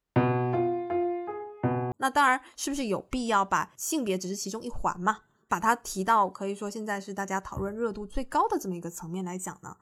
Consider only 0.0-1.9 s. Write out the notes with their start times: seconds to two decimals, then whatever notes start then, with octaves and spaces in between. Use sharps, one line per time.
0.16 B2
0.53 F4
0.90 F4
1.27 G#4
1.63 B2